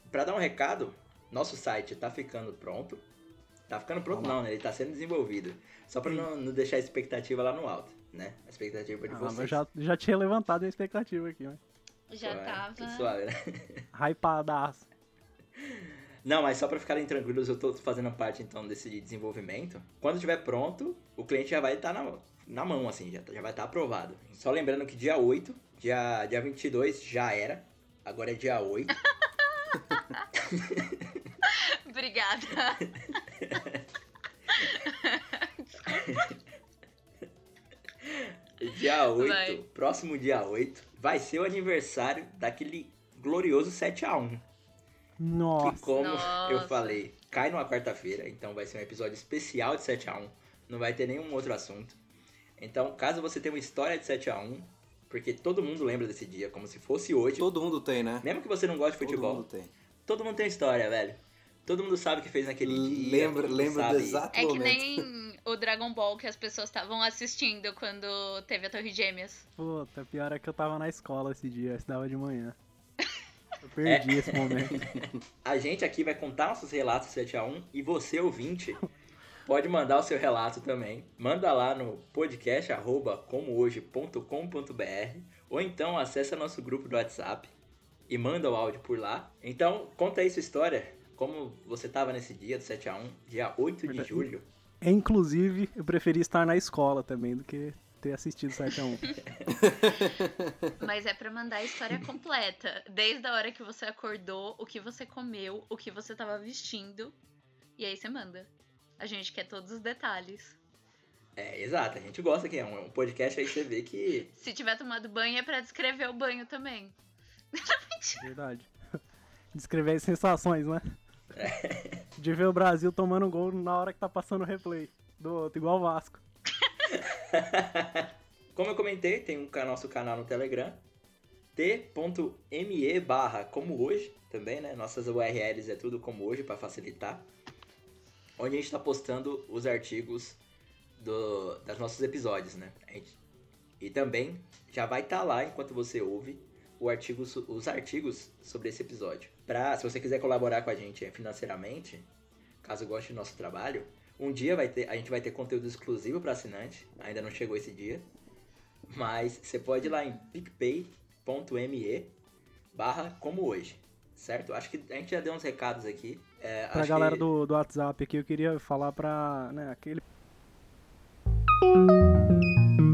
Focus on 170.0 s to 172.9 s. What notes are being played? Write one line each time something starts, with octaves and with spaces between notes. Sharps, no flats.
A1
D#6
F#4
F#3
D#5
E2
G#2
F3
D#7
A#2
D#3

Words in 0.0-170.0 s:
Pra dar um recado, nosso site tá ficando pronto. Tá ficando pronto não, né? Ele tá sendo desenvolvido. Só pra não, não deixar a expectativa lá no alto, né? A expectativa de Ah, vocês. mas já, já tinha levantado a expectativa aqui, né? Já Pô, tava. Suave, né? Hypadaço. Não, mas só pra ficarem tranquilos, eu tô fazendo parte então desse desenvolvimento. Quando estiver pronto, o cliente já vai estar na, na mão, assim, já, já vai estar aprovado. Só lembrando que dia 8, dia, dia 22 já era, agora é dia 8. Obrigada. dia 8, Vai. próximo dia 8, vai ser o aniversário daquele glorioso 7x1. Que Nossa. como Nossa. eu falei, cai numa quarta-feira, então vai ser um episódio especial de 7x1. Não vai ter nenhum outro assunto. Então, caso você tenha uma história de 7x1, porque todo mundo lembra desse dia como se fosse hoje, Todo mundo tem, né? mesmo que você não goste de Todo futebol, mundo tem. todo mundo tem história, velho. Todo mundo sabe o que fez naquele dia. Lembra, todo lembra do exato É que momento. nem o Dragon Ball que as pessoas estavam assistindo quando teve a Torre Gêmeas. Puta, pior é que eu tava na escola esse dia, eu estudava de manhã. Eu perdi esse momento. A gente aqui vai contar nossos relatos 7x1 e você, ouvinte, pode mandar o seu relato também. Manda lá no podcast arroba comohoje.com.br ou então acessa nosso grupo do WhatsApp e manda o áudio por lá. Então, conta aí sua história, como você tava nesse dia do 7x1, dia 8 de julho. Inclusive, eu preferi estar na escola também do que ter assistido 7 a 1 Mas é pra mandar a história completa. Desde a hora que você acordou, o que você comeu, o que você tava vestindo. E aí você manda. A gente quer todos os detalhes. É, exato, a gente gosta que é um, um podcast aí que você vê que Se tiver tomado banho, é pra descrever o banho também. Verdade. Descrever as sensações, né? De ver o Brasil tomando gol na hora que tá passando o replay. Do outro, igual o Vasco. Como eu comentei, tem um nosso canal no Telegram, t.me barra como hoje, também, né? Nossas URLs é tudo como hoje para facilitar. Onde a gente está postando os artigos do, dos nossos episódios, né? Gente- e também já vai estar lá enquanto você ouve artigo, os artigos sobre esse episódio. Pra, se você quiser colaborar com a gente eh, financeiramente, caso goste do nosso trabalho, um dia vai ter, a gente vai ter conteúdo exclusivo para assinante. Ainda não chegou esse dia. Mas você pode ir lá em picpay.me barra como hoje. Certo? Acho que a gente já deu uns recados aqui. É, Pra acho galera que- do, do WhatsApp aqui, eu queria falar pra né, aquele